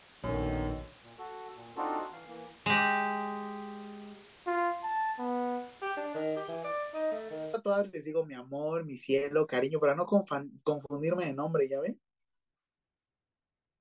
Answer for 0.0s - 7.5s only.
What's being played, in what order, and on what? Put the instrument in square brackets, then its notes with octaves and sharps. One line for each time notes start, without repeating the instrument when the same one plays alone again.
[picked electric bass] A#1 [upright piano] F#2 [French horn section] B2 D3 D#3 [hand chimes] C#5
[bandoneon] A#2
F#4 A4
A#2
C4 D4 D#4 F4 F#4 A4
E3 F5
E3 A#3
[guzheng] G#3 G4
[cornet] F4
A5
B3
[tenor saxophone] G4
D4
D#3
G4
E3
D5
D#4
A3
D#3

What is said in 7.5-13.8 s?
a todas les digo mi amor, mi cielo, cariño, para no confundirme de nombre, ¿ya ven?